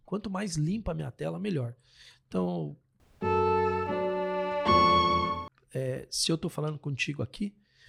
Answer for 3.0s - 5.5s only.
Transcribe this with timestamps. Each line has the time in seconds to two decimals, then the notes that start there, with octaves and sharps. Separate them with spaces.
3.22 F#2 A4
3.89 F#3 D4 C5
4.66 E1 F2 C#6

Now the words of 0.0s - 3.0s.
Quanto mais limpa a minha tela, melhor. Então,